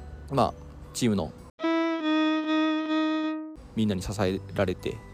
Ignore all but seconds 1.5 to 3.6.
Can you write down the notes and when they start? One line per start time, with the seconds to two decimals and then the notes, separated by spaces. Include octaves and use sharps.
1.60 E4
2.02 D#4
2.46 D#4
2.88 D#4